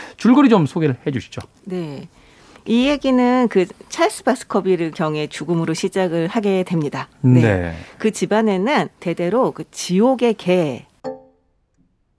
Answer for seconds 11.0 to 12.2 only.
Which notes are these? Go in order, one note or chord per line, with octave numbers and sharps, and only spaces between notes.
D3 C4 A5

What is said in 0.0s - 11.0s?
줄거리 좀 소개를 해 주시죠. 네. 이 얘기는 그 찰스 바스커빌 경의 죽음으로 시작을 하게 됩니다. 그 집안에는 대대로 그 지옥의 개